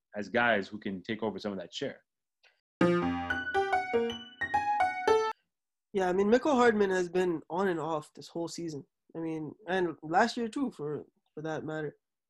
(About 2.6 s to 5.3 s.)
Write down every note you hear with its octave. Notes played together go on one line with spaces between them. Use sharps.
F3
F2
F#6
G4
F#5
A#3
F#7
A#6
G#5
F#5
A4